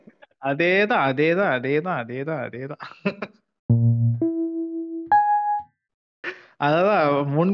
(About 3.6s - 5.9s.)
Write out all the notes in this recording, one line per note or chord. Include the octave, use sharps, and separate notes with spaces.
A#2
E4
G#5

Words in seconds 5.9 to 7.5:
அதான் முன்